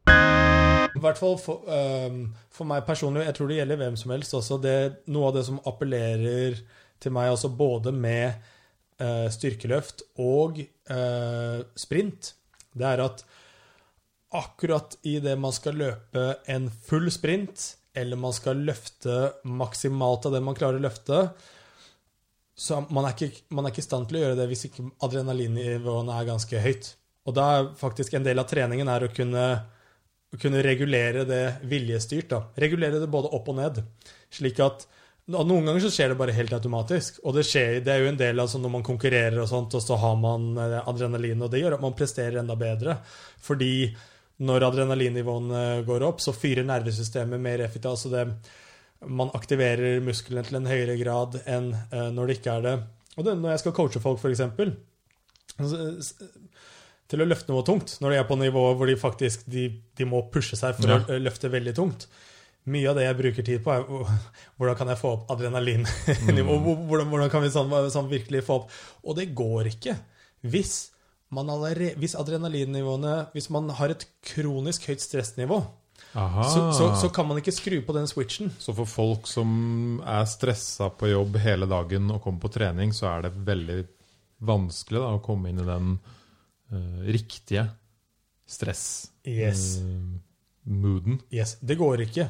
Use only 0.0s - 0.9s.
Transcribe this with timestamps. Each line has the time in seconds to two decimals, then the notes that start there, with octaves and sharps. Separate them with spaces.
0.07 D#2 C4 D#4 F#6 G#6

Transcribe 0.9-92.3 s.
I hvert fall for, um, for meg personlig, jeg tror det gjelder hvem som helst også, det, noe av det som appellerer til meg også både med eh, styrkeløft og eh, sprint, det er at akkurat i det man skal løpe en full sprint, eller man skal løfte maksimalt av det man klarer å løfte, så man er, ikke, i stand til å gjøre det hvis ikke adrenalinnivåene er ganske høyt. Og da er faktisk en del av treningen er å kunne, å kunne regulere det viljestyrt. Da. Regulere det både opp og ned. Slik at Noen ganger så skjer det bare helt automatisk. Og det, skjer, det er jo en del av sånn når man konkurrerer, og sånt, og så har man eh, adrenalin, og det gjør at man presterer enda bedre. Fordi når adrenalinnivåene går opp, så fyrer nervesystemet mer effektivt. Altså det, man aktiverer musklene til en høyere grad enn eh, når det ikke er det. Og det, når jeg skal coache folk, f.eks. til å løfte noe tungt, når de er på nivå hvor de faktisk de, de må pushe seg for Ja. å løfte veldig tungt. Mye av det jeg bruker tid på, er hvordan kan jeg få opp adrenalinnivå? Mm. Hvordan, hvordan kan vi sånn, sånn virkelig få opp Og det går ikke hvis man allerede, hvis adrenalinnivåene Hvis man har et kronisk høyt stressnivå, så, så, så kan man ikke skru på den switchen. Så for folk som er stressa på jobb hele dagen og kommer på trening, så er det veldig vanskelig da, å komme inn i den uh, riktige stress... Yes. Yes. Yes, Det går ikke.